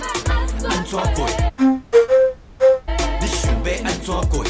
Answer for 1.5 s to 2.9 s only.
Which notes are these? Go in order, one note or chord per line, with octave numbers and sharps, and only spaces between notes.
C4
A#4
C5
C5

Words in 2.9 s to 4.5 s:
你想要安怎过？